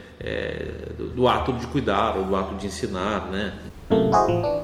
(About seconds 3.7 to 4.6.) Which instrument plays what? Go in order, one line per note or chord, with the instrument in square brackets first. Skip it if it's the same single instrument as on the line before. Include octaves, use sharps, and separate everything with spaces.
[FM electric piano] F#2 A2 C3 A3 A#3
E4 F#4 G#4 C5 D#5
A1 F3
E3 D4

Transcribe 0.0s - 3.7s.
é, do, do, ato de cuidar ou do ato de ensinar, né?